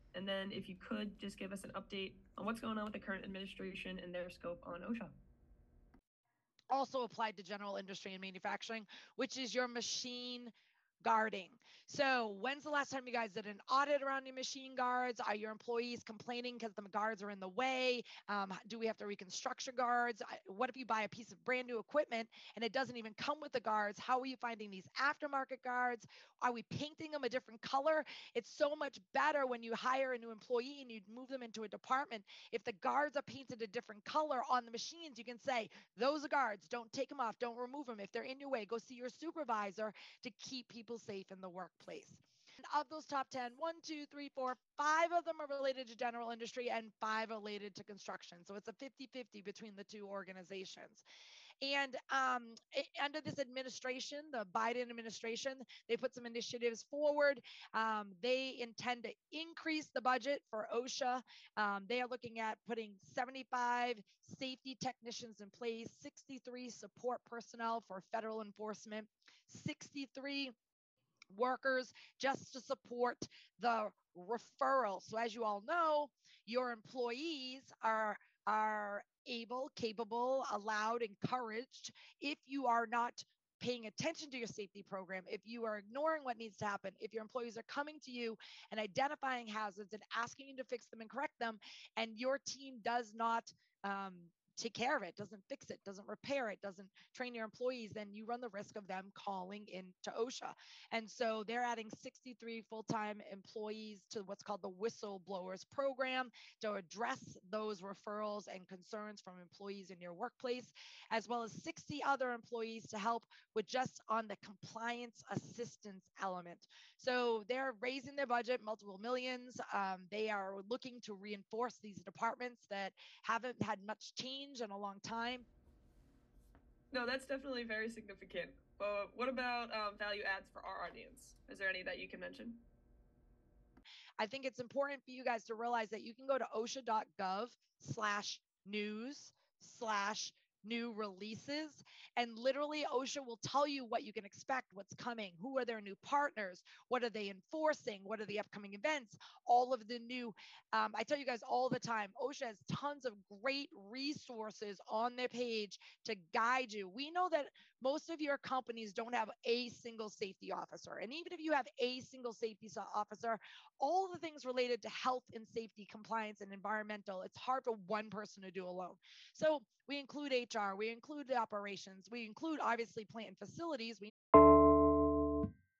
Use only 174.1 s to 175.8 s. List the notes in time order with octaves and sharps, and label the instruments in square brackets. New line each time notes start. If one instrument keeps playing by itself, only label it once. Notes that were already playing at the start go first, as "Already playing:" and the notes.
[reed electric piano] D2 D4 A4 E5 C6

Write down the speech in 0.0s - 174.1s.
And then if you could just give us an update on what's going on with the current administration and their scope on OSHA. Also applied to general industry and manufacturing, which is your machine guarding. So, when's the last time you guys did an audit around your machine guards? Are your employees complaining because the guards are in the way? Um, do we have to reconstruct your guards? What if you buy a piece of brand new equipment and it doesn't even come with the guards? How are you finding these aftermarket guards? Are we painting them a different color? It's so much better when you hire a new employee and you move them into a department. If the guards are painted a different color on the machines, you can say, Those are guards, don't take them off, don't remove them. If they're in your way, go see your supervisor to keep people people safe in the workplace. And of those top 10, one, two, three, four, five of them are related to general industry and five related to construction. So it's a 50 50 between the two organizations. And um, it, under this administration, the Biden administration, they put some initiatives forward. Um, they intend to increase the budget for OSHA. Um, they are looking at putting 75 safety technicians in place, 63 support personnel for federal enforcement, 63 workers just to support the referral. So as you all know, your employees are are able, capable, allowed, encouraged if you are not paying attention to your safety program, if you are ignoring what needs to happen, if your employees are coming to you and identifying hazards and asking you to fix them and correct them, and your team does not um, take care of it, doesn't fix it, doesn't repair it, doesn't train your employees, then you run the risk of them calling in to OSHA. And so they're adding 63 full-time employees to what's called the whistleblowers program to address those referrals and concerns from employees in your workplace, as well as 60 other employees to help with just on the compliance assistance element. So they're raising their budget multiple millions. Um, they are looking to reinforce these departments that haven't had much change in a long time. No, that's definitely very significant. But what about um, value adds for our audience? Is there any that you can mention? I think it's important for you guys to realize that you can go to osha.gov slash news slash new releases. And literally, OSHA will tell you what you can expect, what's coming, who are their new partners, what are they enforcing, what are the upcoming events, all of the new. Um, I tell you guys all the time, OSHA has tons of great resources on their page to guide you. We know that most of your companies don't have a single safety officer. And even if you have a single safety officer, all the things related to health and safety, compliance, and environmental, it's hard for one person to do alone. So we include HR, we include the operations, we include obviously plant and facilities, we